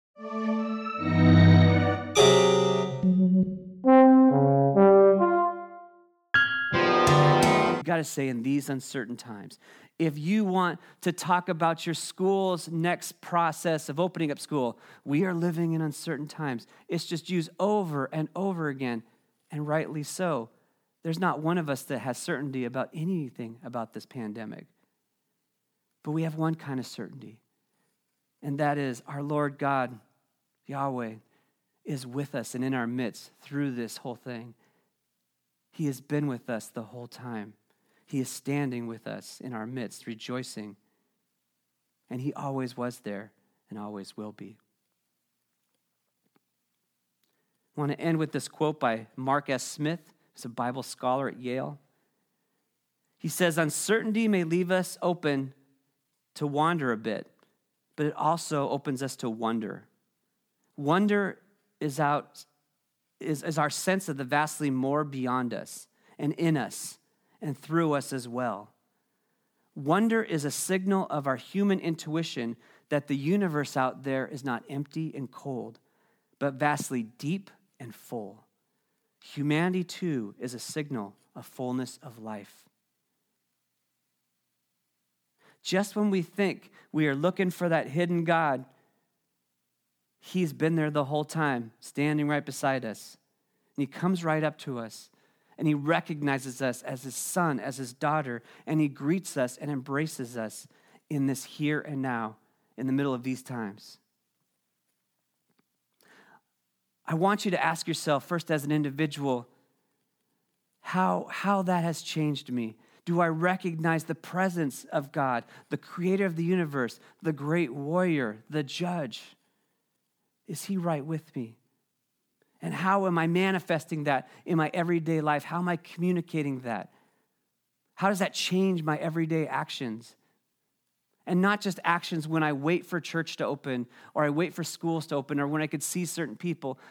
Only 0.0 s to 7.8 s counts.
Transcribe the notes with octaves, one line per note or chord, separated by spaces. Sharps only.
A3 D5
E6
G2 E3 B3 D#4 A#6 C#7
D5 F#5
C3 F#3 G#4 D6
F#3
C4
C#3
G3
F4
F6 G#6
G#1 F3 G3 B3
D3
A3